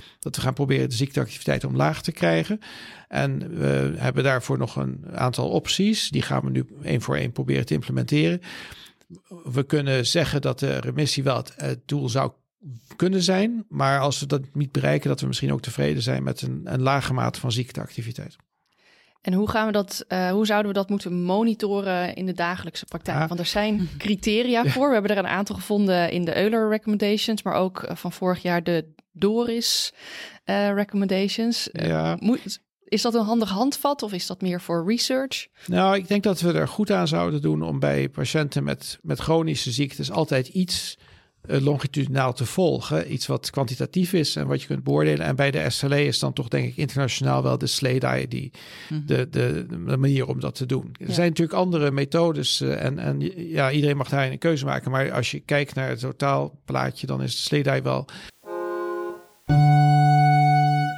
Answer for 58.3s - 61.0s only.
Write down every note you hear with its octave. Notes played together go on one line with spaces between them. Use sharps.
F3 G#3
D3 F#5 F#6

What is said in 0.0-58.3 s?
dat we gaan proberen de ziekteactiviteit omlaag te krijgen. En we hebben daarvoor nog een aantal opties. Die gaan we nu één voor één proberen te implementeren. We kunnen zeggen dat de remissie wel het, het doel zou kunnen zijn. Maar als we dat niet bereiken, dat we misschien ook tevreden zijn met een, een lage mate van ziekteactiviteit. En hoe gaan we dat, uh, hoe zouden we dat moeten monitoren in de dagelijkse praktijk? Ja. Want er zijn criteria voor. We hebben er een aantal gevonden in de Euler recommendations, maar ook uh, van vorig jaar de Doris uh, recommendations. Ja. Moet, is dat een handig handvat of is dat meer voor research? Nou, ik denk dat we er goed aan zouden doen om bij patiënten met, met chronische ziektes altijd iets longitudinaal te volgen. Iets wat kwantitatief is en wat je kunt beoordelen. En bij de SLE is dan toch denk ik internationaal wel de SLEDAI die mm-hmm. de, de, de, manier om dat te doen. Er zijn natuurlijk andere methodes uh, en, en ja, iedereen mag daar een keuze maken. Maar als je kijkt naar het totaalplaatje, dan is de SLEDAI wel